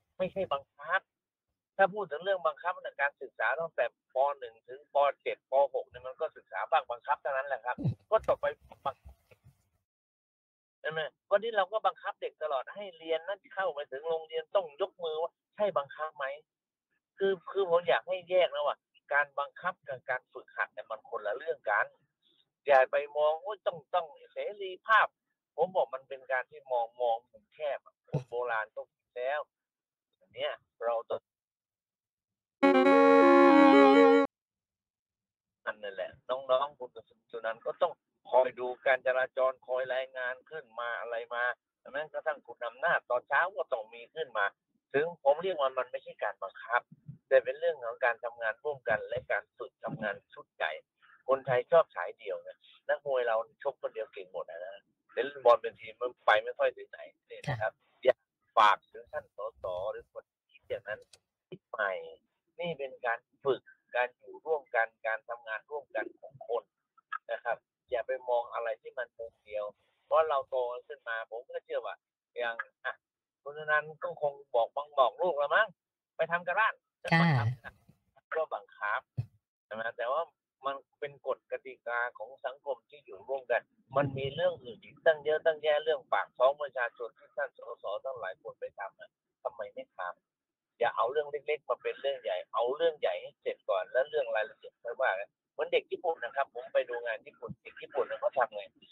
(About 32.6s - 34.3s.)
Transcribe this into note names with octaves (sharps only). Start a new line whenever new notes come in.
C#4 F#4
C4
C#4
A#4
F4
D#4
G#4
A#4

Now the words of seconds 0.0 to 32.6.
ไม่ใช่บังคับ ถ้าพูดถึงเรื่องบังคับในการศึกษาตั้งแต่ป .1 ถึงป .7 ป .6 เนี่ยมันก็ศึกษาบ้างบังคับเท่านั้นแหละครับ ก็ต่อไปบังใช่ไหมวันนี้เราก็บังคับเด็กตลอดให้ เรียนนั่นเข้าไปถึงโรงเรียนต้องยกมือว่าใช่บังคับไหมคือคือผมอยากให้แยกนะว่าการบังคับกับการฝึกหัดเนี่ยมันคนละเรื่องกันอย่าไปมองว่าต้องต้องเสรีภาพผมบอกมันเป็นการที่มองมองมุมแคบคนโบราณต้องแล้วอันเนี้ยเราต้อง